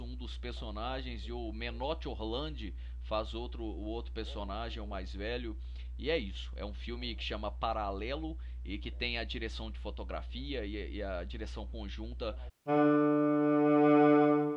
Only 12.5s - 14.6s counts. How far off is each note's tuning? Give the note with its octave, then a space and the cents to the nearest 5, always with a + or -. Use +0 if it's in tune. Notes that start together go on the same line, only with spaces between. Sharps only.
D3 +15